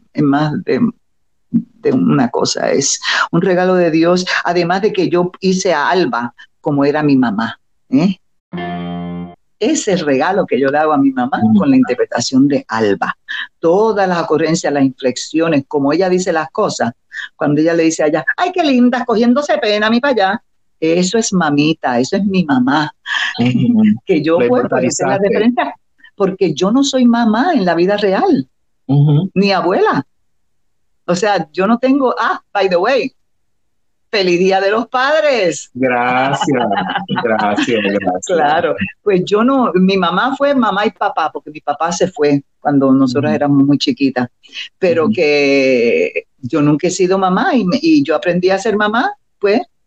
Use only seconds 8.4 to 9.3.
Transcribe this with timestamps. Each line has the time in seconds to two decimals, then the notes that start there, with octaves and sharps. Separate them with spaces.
8.53 F2 F4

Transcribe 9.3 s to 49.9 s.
Ese regalo que yo le hago a mi mamá con la interpretación de Alba. Todas las ocurrencias, las inflexiones, como ella dice las cosas, cuando ella le dice allá, ay, qué linda, cogiéndose pena a mí para allá. Eso es mamita, eso es mi mamá. que yo puedo hacer la diferencia, porque yo no soy mamá en la vida real, ni abuela. O sea, yo no tengo, ah, by the way, feliz día de los padres. Gracias, gracias, gracias. Claro, pues yo no, mi mamá fue mamá y papá, porque mi papá se fue cuando nosotros éramos muy chiquitas, pero que yo nunca he sido mamá y, yo aprendí a ser mamá, pues,